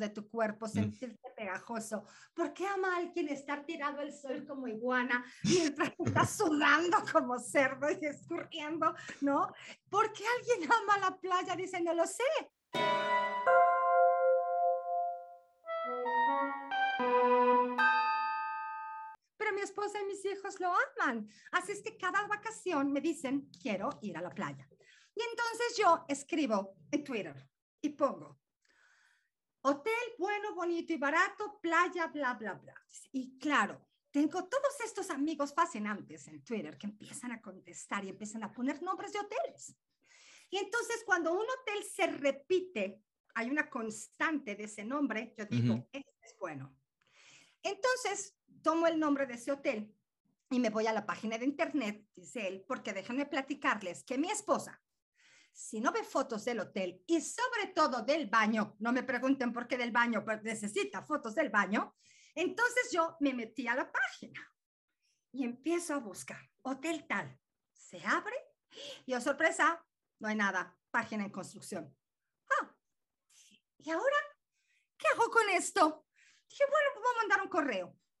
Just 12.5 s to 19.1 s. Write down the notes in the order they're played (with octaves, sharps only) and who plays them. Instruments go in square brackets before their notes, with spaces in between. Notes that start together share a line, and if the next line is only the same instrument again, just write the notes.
[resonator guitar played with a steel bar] G3 G#3 [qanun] E5 F#5 [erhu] B5
[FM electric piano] C5 F5
[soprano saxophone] E5
B3
A#5
C#4
[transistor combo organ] G5
B3
[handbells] A5 D#6 G6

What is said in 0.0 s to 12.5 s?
de tu cuerpo, sentirte pegajoso? ¿Por qué ama a alguien estar tirado al sol como iguana mientras está sudando como cerdo y escurriendo? ¿No? ¿Por qué alguien ama la playa? Dice, no lo sé